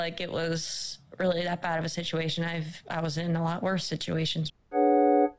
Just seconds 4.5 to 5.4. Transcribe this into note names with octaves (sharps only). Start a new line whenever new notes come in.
D4 G#4 B4 C#5 F#5